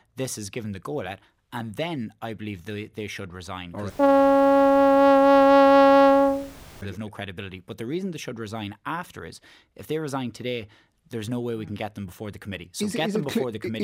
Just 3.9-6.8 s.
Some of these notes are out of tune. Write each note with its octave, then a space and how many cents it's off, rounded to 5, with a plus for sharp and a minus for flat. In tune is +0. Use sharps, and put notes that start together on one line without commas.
C#4 -10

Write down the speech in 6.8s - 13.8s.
they have no credibility. But the reason they should resign after is if they resign today, there's no way we can get them before the committee. So Is it- get is them before clear- the committee.